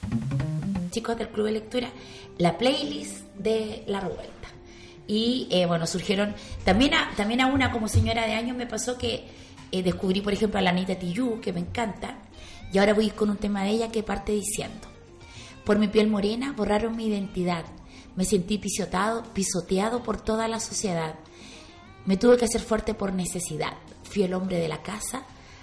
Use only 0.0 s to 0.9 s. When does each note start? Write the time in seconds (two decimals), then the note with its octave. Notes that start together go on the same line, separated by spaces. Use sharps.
0.03 G#2
0.12 A#2
0.22 C3
0.31 C#3
0.40 D#3
0.62 G3
0.75 F3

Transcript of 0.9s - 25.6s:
chicos del Club de Lectura, la playlist de La Revuelta. Y eh, bueno, surgieron, también a, también a una como señora de años me pasó que eh, descubrí, por ejemplo, a la Anita Tijoux, que me encanta, y ahora voy con un tema de ella que parte diciendo, por mi piel morena borraron mi identidad, me sentí pisoteado, pisoteado por toda la sociedad, me tuve que hacer fuerte por necesidad, fui el hombre de la casa